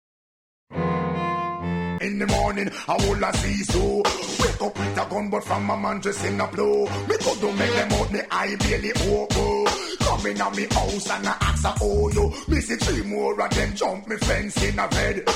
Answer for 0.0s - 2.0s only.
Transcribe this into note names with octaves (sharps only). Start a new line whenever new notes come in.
F2 D#3 G#3 B3 F4
F4
F2 A4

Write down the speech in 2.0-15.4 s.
in the morning, I will a see so. Wake up with a gun, but from my man just in a blow. Me go to make them out, me eye barely open. Come in on me house and I ask a oh yo. Me see three more of them jump me fence in a bed.